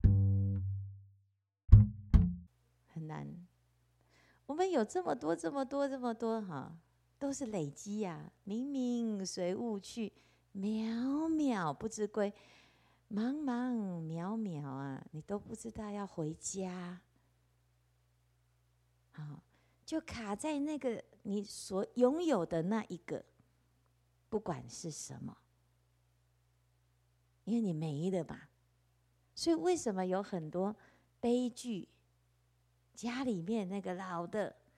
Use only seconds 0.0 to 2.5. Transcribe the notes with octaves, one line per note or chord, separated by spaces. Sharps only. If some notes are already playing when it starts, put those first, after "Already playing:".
G2
G#2
F2